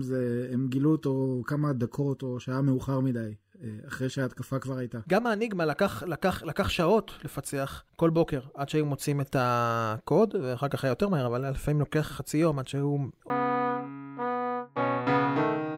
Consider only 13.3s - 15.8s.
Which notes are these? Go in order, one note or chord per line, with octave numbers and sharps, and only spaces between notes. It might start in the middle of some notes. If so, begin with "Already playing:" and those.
Already playing: C#3 B3
B3
B2 C#4
C#3 B3
D#3 A3